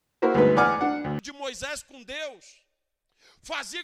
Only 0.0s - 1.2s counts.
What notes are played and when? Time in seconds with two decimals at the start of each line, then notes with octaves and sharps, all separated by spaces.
0.22 A#3 E4 F#4 A#4 C5
0.34 D2 G2 G#3 B3 D#4 B4
0.56 E2 D5 F#5 G#5 D6 F6
0.81 D4 F#5
1.04 D2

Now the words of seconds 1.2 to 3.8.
de Moisés com Deus fazia